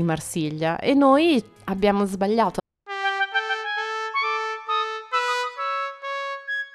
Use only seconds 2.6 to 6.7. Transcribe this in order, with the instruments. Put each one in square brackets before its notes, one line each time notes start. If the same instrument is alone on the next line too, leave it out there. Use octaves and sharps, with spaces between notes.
[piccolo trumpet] G4
[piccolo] G5
G5
[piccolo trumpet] A4 [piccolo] G5
[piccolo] G5
G#5
[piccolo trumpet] A4
[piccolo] C#6
[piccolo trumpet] A4 [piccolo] D6
[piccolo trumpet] A4 [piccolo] D#6
[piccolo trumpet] B4 [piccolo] E6
[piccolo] D#6
D#6
[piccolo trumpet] C#5 [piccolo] E6
[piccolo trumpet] C#5
[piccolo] G#6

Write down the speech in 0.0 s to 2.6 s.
Marsiglia. E noi abbiamo sbagliato